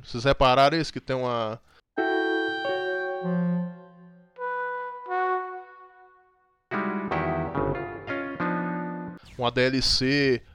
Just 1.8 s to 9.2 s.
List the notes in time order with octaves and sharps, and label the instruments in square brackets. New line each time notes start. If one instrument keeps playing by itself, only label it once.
[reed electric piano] E4 F#4 A4 [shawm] G5
[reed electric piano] F#4 C#5
[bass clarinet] F3
[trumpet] B4
F#4
[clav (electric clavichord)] G3 G#3 D#4 E4 F#4
E2 D#3 E4 F#4 G4 G5
G1 C#3
F4
C#4 F4 D#5 F5
F3 B3 D4 D#4